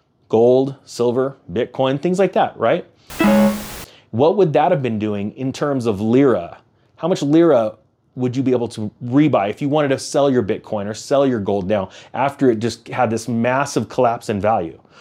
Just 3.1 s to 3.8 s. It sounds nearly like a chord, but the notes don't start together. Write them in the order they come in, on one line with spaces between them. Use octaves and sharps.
E4 G#3 C#5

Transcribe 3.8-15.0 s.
What would that have been doing in terms of lira? How much lira would you be able to rebuy if you wanted to sell your Bitcoin or sell your gold now after it just had this massive collapse in value?